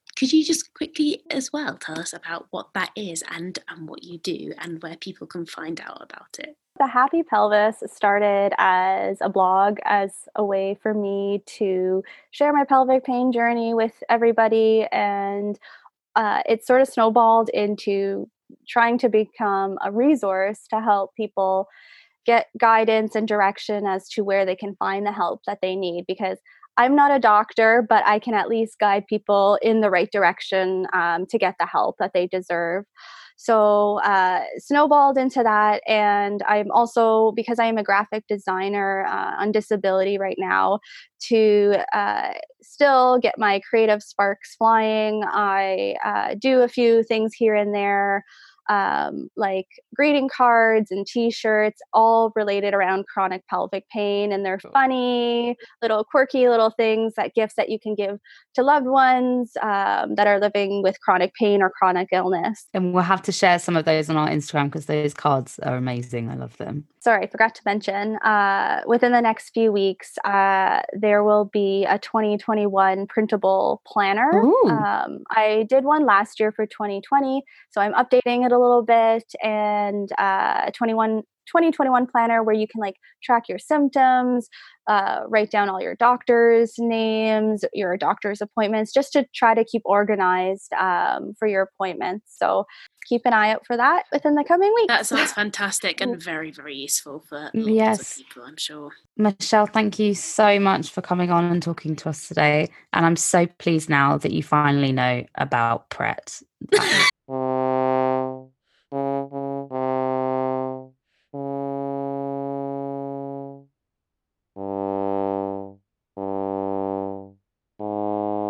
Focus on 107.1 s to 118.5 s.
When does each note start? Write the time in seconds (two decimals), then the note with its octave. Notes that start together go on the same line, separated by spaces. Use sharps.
107.31 C3
108.92 C#3
109.32 C#3
109.72 C3
111.35 C#3
114.58 G2
116.18 G2
117.81 G#2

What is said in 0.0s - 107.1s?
could you just quickly as well tell us about what that is and and what you do and where people can find out about it? The Happy Pelvis started as a blog, as a way for me to share my pelvic pain journey with everybody. And uh, it sort of snowballed into trying to become a resource to help people get guidance and direction as to where they can find the help that they need. Because I'm not a doctor, but I can at least guide people in the right direction um, to get the help that they deserve. So uh, snowballed into that, and I'm also because I am a graphic designer uh, on disability right now. To uh, still get my creative sparks flying, I uh, do a few things here and there, um, like greeting cards and T-shirts, all related around chronic pelvic pain, and they're funny, little quirky little things that gifts that you can give to loved ones um, that are living with chronic pain or chronic illness. and we'll have to share some of those on our instagram because those cards are amazing i love them sorry, I forgot to mention, uh, within the next few weeks, uh, there will be a 2021 printable planner. Um, I did one last year for 2020, so I'm updating it a little bit, and uh, 21. 2021 planner where you can like track your symptoms, uh, write down all your doctor's names, your doctor's appointments, just to try to keep organized um, for your appointments. So keep an eye out for that within the coming weeks. That sounds fantastic and very, very useful for lots Yes. of people, I'm sure. Michelle, thank you so much for coming on and talking to us today. And I'm so pleased now that you finally know about Pret.